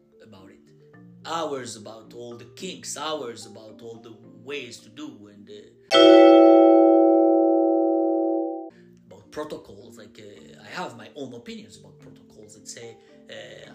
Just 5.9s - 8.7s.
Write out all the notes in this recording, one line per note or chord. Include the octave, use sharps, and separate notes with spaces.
E4 F#4 B4 C#5 E5 G5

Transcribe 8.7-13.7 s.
about protocols. Like uh, I have my own opinions about protocols, and say.